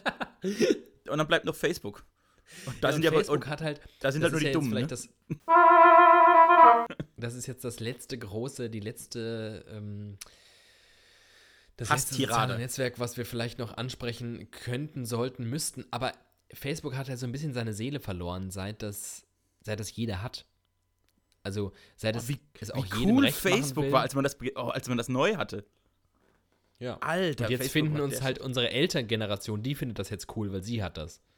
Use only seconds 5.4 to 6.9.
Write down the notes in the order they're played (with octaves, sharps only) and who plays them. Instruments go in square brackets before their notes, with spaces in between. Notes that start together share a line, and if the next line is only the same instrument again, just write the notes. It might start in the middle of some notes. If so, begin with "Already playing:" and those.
[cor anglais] E4
F4
E4
F4
E4
F4
E4
F4
E4
F4
E4
F4
E4
F4
E4
A#3